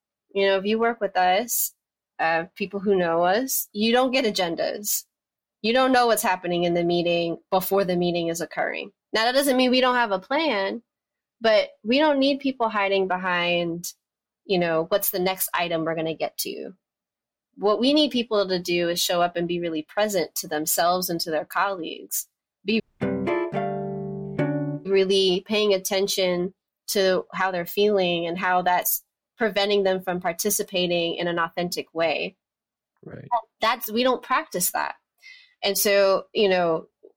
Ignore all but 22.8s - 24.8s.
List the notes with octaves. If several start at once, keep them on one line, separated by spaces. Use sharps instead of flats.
C2 F#2 C3 G3 B4
E4 F4 G#4 A4 D5 E5
D2 G3 A3 F5
D3 C#4 D4 F#4